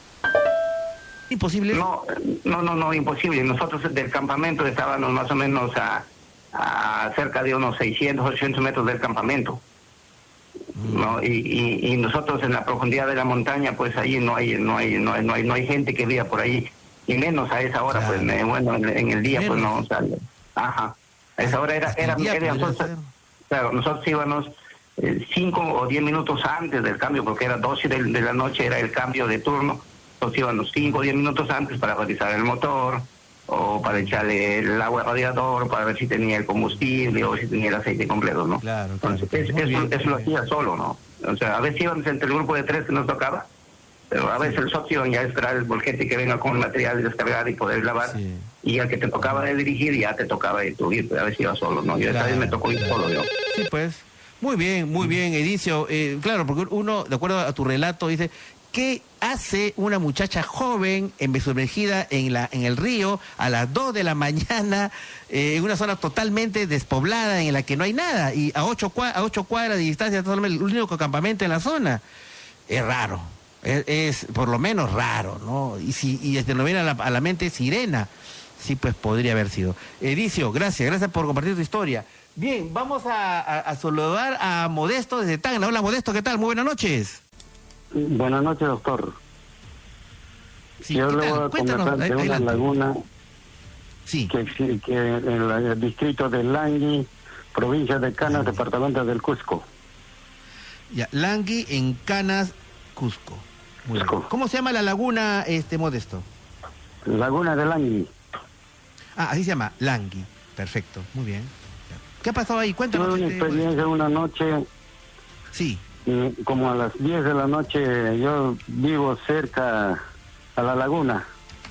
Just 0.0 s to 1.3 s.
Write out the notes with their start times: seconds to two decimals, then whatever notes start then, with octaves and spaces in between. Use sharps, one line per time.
0.24 G6
0.35 D5
0.45 E5